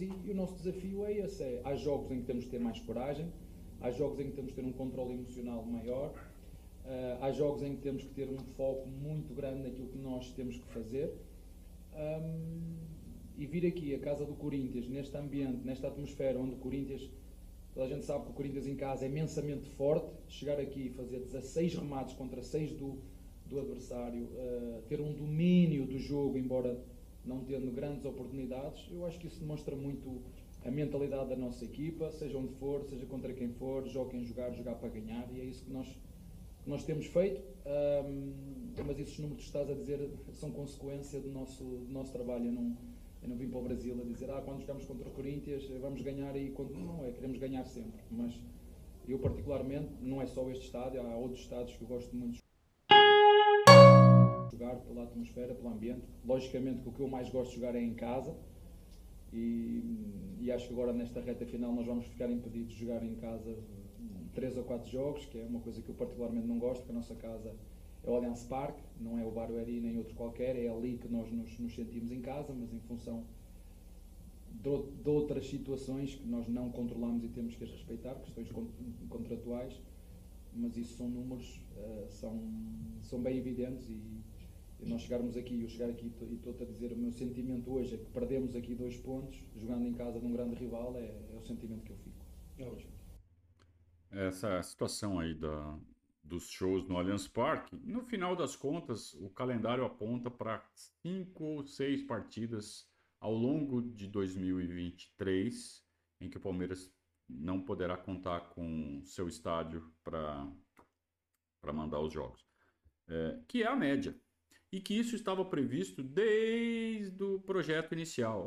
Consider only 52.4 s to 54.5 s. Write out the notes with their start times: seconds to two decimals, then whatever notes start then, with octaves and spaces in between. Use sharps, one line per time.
52.91 G#4
53.67 B1 C#5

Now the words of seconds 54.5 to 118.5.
jogar pela atmosfera, pelo ambiente. Logicamente que o que eu mais gosto de jogar é em casa, E, e, acho que agora nesta reta final nós vamos ficar impedidos de jogar em casa três ou quatro jogos, que é uma coisa que eu particularmente não gosto, porque a nossa casa é o Allianz Parque, não é o Barueri nem outro qualquer, é ali que nós nos, nos sentimos em casa, mas em função de, de, outras situações que nós não controlamos e temos que as respeitar, questões contratuais, mas isso são números, uh, são, são bem evidentes e, e nós chegarmos aqui, eu chegar aqui e estou-te a dizer, o meu sentimento hoje é que perdemos aqui dois pontos, jogando em casa de um grande rival, é, é o sentimento que eu fico. Hoje. Essa situação aí da, dos shows no Allianz Parque, no final das contas, o calendário aponta para cinco ou seis partidas ao longo de 2023 em que o Palmeiras não poderá contar com seu estádio para mandar os jogos, é, que é a média. E que isso estava previsto desde o projeto inicial.